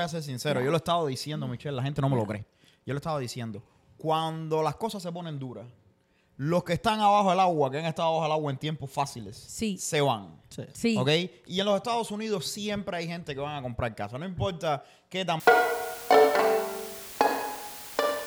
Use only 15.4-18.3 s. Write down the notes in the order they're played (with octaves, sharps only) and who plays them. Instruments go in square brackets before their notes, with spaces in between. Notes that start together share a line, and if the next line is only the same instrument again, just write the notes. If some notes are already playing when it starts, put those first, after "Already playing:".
[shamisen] A#4 E5 F#5
A4 D5 F#5
G3 A3
G#4
D5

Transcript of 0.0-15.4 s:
a ser sincero, yo lo he estado diciendo, Michelle, la gente no me lo cree. Yo lo he estado diciendo. Cuando las cosas se ponen duras, los que están abajo del agua, que han estado abajo del agua en tiempos fáciles, Sí. se van. Sí. ¿Ok? Y en los Estados Unidos siempre hay gente que van a comprar casa. No importa qué tan